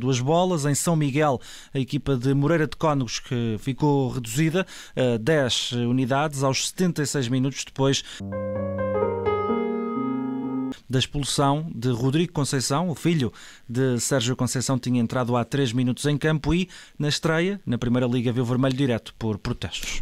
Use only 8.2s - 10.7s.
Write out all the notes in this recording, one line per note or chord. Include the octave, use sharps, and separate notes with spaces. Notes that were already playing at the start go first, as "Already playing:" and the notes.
Already playing: G2
C5
G2 C#5
C5
G#4
G3 A#4
G#4
A#3
C3
C3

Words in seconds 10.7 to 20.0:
da expulsão de Rodrigo Conceição, o filho de Sérgio Conceição, tinha entrado há 3 minutos em campo e, na estreia, na Primeira Liga, viu vermelho direto por protestos.